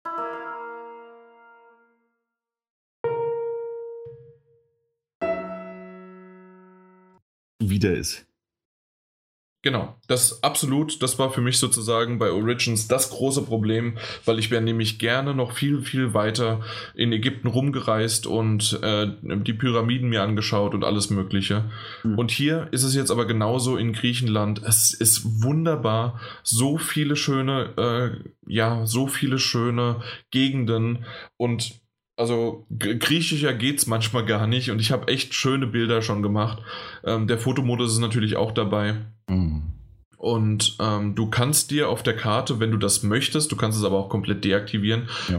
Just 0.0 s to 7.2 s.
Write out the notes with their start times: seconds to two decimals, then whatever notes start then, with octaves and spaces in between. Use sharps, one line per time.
0.05 E4
0.18 A#3
0.33 F5
3.04 A#4
5.21 F#3 E5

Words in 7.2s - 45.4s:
wieder ist. Genau, das absolut, das war für mich sozusagen bei Origins das große Problem, weil ich wäre nämlich gerne noch viel, viel weiter in Ägypten rumgereist und äh, die Pyramiden mir angeschaut und alles Mögliche. Mhm. Und hier ist es jetzt aber genauso in Griechenland. Es ist wunderbar, so viele schöne, äh, ja, so viele schöne Gegenden und also griechischer geht es manchmal gar nicht und ich habe echt schöne Bilder schon gemacht. Ähm, der Fotomodus ist natürlich auch dabei. Mhm. Und ähm, du kannst dir auf der Karte, wenn du das möchtest, du kannst es aber auch komplett deaktivieren, ja.